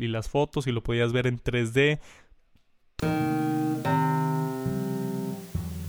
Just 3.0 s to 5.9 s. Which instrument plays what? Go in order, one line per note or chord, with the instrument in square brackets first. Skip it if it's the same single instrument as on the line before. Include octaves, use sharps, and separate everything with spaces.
[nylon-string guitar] D#3 [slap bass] E3
[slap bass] C3 A3 A#3
[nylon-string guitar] C3 [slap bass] D#3
[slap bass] C#3 F3 G3
E2 D3 F#3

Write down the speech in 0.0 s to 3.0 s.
y, las fotos y lo podías ver en 3D